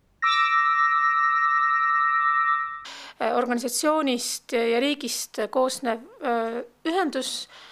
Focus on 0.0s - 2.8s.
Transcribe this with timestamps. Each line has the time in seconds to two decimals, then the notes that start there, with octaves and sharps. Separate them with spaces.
0.22 D6 E6 A#6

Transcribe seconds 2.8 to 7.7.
organisatsioonist ja riigist koosnev ühendus,